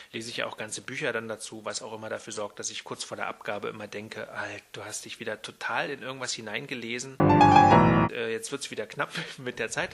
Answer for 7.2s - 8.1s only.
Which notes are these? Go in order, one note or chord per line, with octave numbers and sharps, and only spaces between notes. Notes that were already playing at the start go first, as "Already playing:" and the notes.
Already playing: G#1 G2 D3 F3
A5
G#5
G5
G#5
B1 A2 E3 A#5